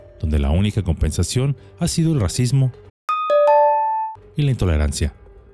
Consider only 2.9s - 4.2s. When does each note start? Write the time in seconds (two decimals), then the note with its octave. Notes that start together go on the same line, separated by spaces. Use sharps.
3.09 D#6
3.30 D5
3.47 A5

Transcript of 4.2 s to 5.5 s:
y la intolerancia.